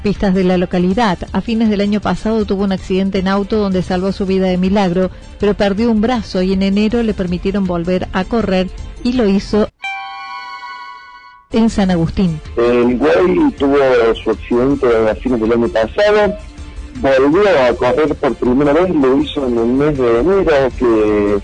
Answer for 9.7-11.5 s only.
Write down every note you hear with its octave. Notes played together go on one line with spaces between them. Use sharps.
G5 B5 C#6 F#6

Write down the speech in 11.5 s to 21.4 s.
en San Agustín. El güey tuvo su accidente a fines del año pasado, volvió a correr por primera vez, lo hizo en el mes de enero, que